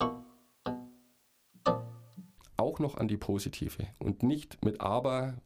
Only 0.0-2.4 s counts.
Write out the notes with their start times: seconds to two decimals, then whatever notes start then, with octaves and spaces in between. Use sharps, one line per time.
0.01 B2 A#3 E4 C#6
0.66 B2
1.66 A#2 F3 C4 D5 A5 D#6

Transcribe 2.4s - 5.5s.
Auch noch an die positive und nicht mit aber,